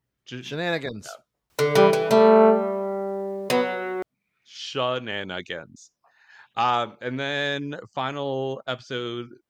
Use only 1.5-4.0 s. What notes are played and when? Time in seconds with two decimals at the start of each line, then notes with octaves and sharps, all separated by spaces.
1.59 D3
1.75 E3 G3
1.93 E3
2.11 G3 A3
3.50 F#3 B3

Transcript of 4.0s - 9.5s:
shenanigans. Um, and then final episode